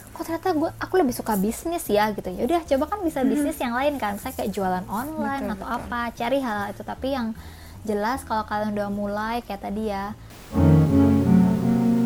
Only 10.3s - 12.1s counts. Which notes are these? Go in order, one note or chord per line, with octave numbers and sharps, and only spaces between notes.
F2 D#3 A3 C#4
F#2 C#3 A3 C#4
C3 F#3 A3
C3 F#3 A#3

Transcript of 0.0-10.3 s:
kok ternyata gue aku lebih suka bisnis ya gitu ya udah coba kan bisa bisnis yang lain kan misalnya kayak jualan online Betul, atau betul. apa cari hal itu tapi yang jelas kalau kalian udah mulai kayak tadi ya